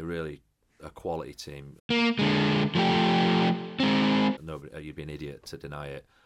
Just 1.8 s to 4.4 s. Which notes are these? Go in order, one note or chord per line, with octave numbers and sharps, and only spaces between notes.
A#3
D3 G#3
F3 A3 G4
G#3 C4